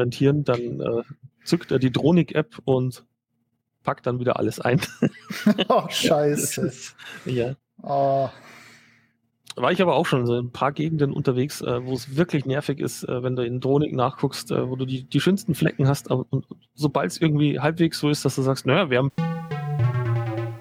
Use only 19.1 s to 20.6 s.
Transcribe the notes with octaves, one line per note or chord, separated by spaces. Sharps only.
E3
D3
A#2
B2
B2
A#2
A#2
A2
A#2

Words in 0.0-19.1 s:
rentieren. Dann äh, zückt er die Dronik-App und packt dann wieder alles ein. Oh, scheiße. ja. Oh, War ich aber auch schon so in ein paar Gegenden unterwegs, äh, wo es wirklich nervig ist, äh, wenn du in Dronik nachguckst, äh, wo du die, die schönsten Flecken hast, aber und, sobald es irgendwie halbwegs so ist, dass du sagst, naja, wäre ein